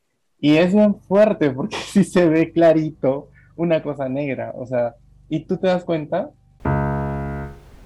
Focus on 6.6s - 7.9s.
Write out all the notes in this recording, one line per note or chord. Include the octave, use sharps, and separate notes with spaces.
C#2